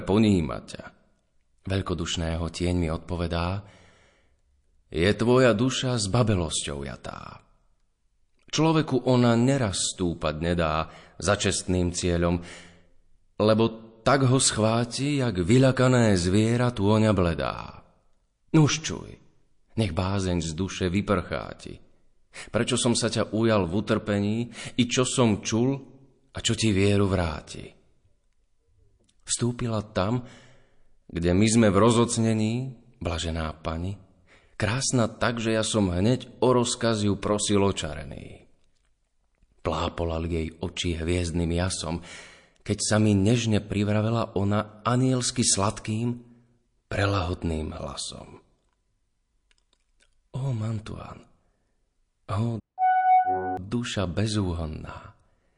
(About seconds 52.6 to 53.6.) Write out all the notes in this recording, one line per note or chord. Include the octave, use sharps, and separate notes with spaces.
F#5
F#2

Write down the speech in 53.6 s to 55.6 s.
duša bezúhonná,